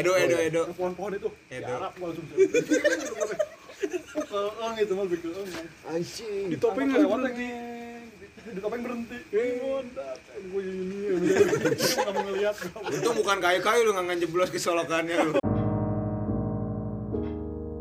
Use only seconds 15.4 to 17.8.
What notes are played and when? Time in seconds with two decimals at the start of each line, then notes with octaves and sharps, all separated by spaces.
15.43 A#1 G#2 D#3
16.27 A#1 G#2 D#3
17.12 D#2 D#3 A#3 G#4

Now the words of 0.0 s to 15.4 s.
Edo Edo Edo. Yang pohon-pohon itu. Edo. Gua langsung. Keong itu mah keong. Anjing. Di topeng lewat lagi. Di topeng berhenti. Eh, Mondat. Gue ini, ngeliat. Untung bukan kayu-kayu lu nggak ngejeblos ke solokannya lu.